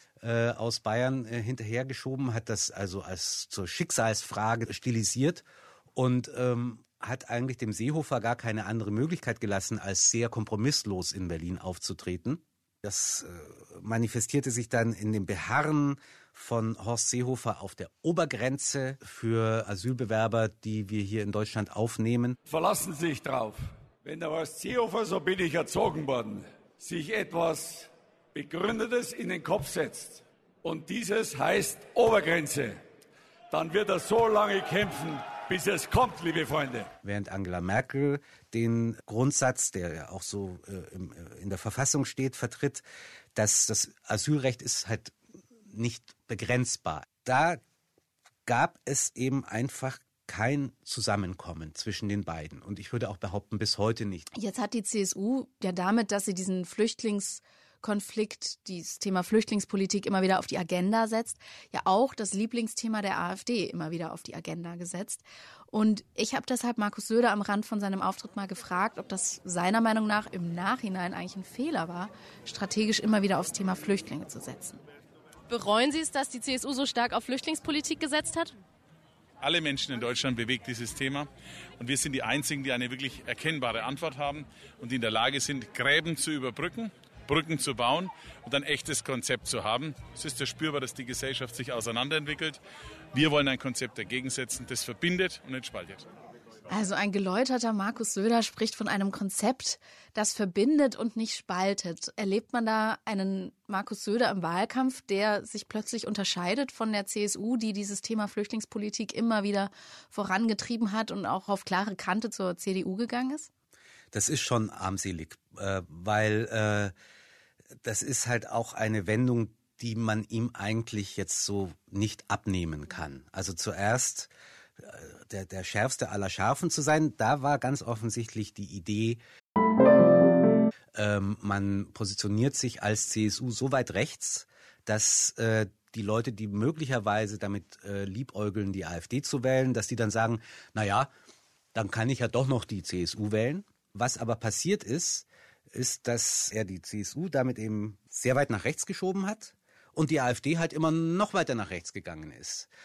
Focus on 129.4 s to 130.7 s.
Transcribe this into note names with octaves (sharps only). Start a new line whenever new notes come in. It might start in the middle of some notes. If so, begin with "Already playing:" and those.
A3 B5
C3 C5
D5
F3
C3
A3